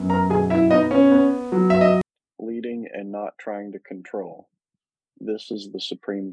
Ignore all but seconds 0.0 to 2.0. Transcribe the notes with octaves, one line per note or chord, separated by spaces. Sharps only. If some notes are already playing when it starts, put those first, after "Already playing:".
Already playing: F#2 B3
A#4 A#5
B2 G#4 G#5
E4 E5
B3 D#4 D#5
C#4 C#5
B3
F#3
E5
D#5